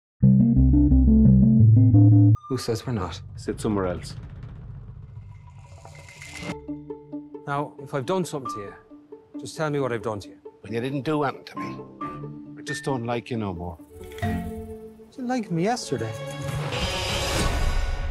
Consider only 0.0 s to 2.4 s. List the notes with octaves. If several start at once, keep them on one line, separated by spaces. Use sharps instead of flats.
C3 G3
A#3
C2 C4
D4
C2 C4
A3
C3 G3
A3
A2
C4
A2 D4
D4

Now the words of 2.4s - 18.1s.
Who says we're not? Sit somewhere else. Now, if I've done something to you, just tell me what I've done to you. Well, you didn't do anything to me. I just don't like you no more. You liked me yesterday.